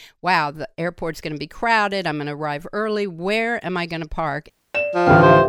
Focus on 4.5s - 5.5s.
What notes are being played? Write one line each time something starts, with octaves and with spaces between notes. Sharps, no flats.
D5 E7
F3
A1 D2 B4 F5 G5
G4 C5 E5 F5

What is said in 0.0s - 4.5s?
wow, the airport's going to be crowded. I'm going to arrive early. Where am I going to park?